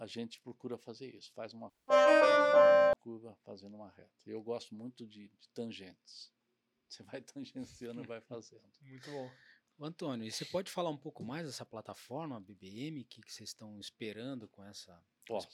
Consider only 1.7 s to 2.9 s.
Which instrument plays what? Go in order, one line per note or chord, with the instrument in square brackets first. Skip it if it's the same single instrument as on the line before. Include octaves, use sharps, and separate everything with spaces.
[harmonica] C4 [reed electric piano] D5
[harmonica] D#4
[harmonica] D4 [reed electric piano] C5
[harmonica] D4
[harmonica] C4 [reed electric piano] D5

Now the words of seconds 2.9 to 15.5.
curva fazendo uma reta. Eu gosto muito de, de tangentes. Você vai tangenciando e vai fazendo. Muito bom. Antônio, e você pode falar um pouco mais dessa plataforma BBM, o que, que vocês estão esperando com essa, esse